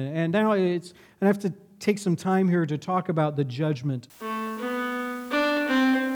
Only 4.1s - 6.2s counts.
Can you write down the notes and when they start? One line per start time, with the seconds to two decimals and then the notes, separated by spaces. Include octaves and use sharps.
4.21 A3
4.58 B3
5.31 D4
5.68 C4